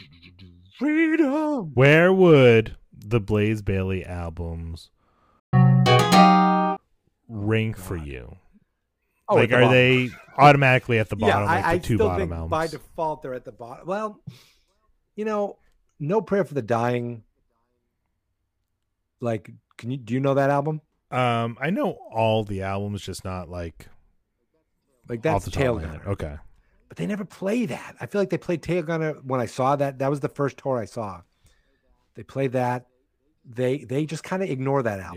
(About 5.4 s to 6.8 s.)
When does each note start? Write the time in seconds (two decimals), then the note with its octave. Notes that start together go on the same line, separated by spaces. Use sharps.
5.53 C3 F#3
5.86 B2 F#4 G#4 D#5 G5
5.99 F3 G#4
6.12 F#3 D#4 G4 D#5 F5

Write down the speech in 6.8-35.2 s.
rank for you? Oh, like, the are bottom. they automatically at the yeah, bottom, like I, I the two still bottom think albums? by default they're at the bottom. Well, you know, no prayer for the dying. Like, can you do you know that album? Um, I know all the albums, just not like Like that's Tail of my head. Gunner. Okay, But they never play that. I feel like they played Tail Gunner when I saw that. That was the first tour I saw. They play that. They they just kind of ignore that album.